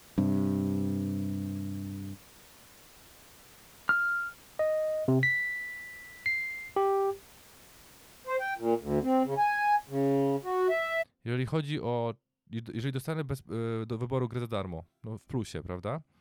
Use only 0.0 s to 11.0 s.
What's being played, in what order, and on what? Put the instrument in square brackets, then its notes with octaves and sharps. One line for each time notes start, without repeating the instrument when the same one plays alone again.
[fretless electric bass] G2 C3
[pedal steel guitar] F6
[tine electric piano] D#5
C3
B6
C7
G4
[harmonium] C5
G5
A#2
D2
C4
C#3
G#5
C#3
F#4
E5